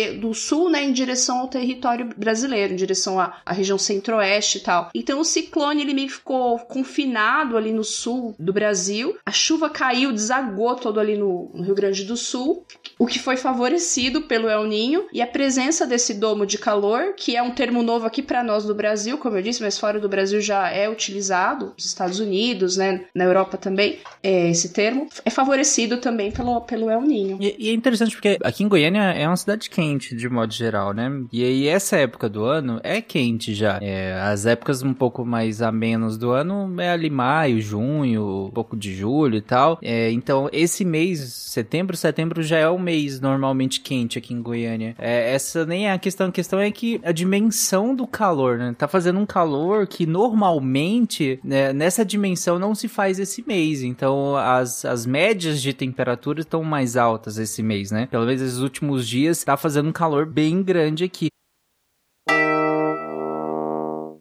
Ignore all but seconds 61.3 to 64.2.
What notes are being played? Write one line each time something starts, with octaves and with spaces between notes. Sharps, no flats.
D#3 G4 E5
D#2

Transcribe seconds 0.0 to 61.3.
do sul, né, em direção ao território brasileiro, em direção à, à região centro-oeste e tal. Então o ciclone ele meio que ficou confinado ali no sul do Brasil. A chuva caiu, desagou todo ali no, no Rio Grande do Sul, o que foi favorecido pelo El Ninho e a presença desse domo de calor, que é um termo novo aqui para nós do Brasil, como eu disse, mas fora do Brasil já é utilizado, nos Estados Unidos, né, na Europa também, é, esse termo, é favorecido também pelo, pelo El Ninho. E, e é interessante porque aqui em Goiânia é uma cidade quente, de modo geral, né? E aí essa época do ano é quente já. É, as épocas um pouco mais a menos do ano é ali maio, junho, um pouco de julho e tal. É, então esse mês, setembro, setembro já é o mês normalmente quente aqui em Goiânia. É, essa nem é a questão, a questão é que a dimensão do calor, né? Tá fazendo um calor que normalmente né, nessa dimensão não se faz esse mês. Então as, as médias de temperatura estão mais altas esse mês, né? Pelo menos esses últimos dias tá fazendo um calor bem grande aqui.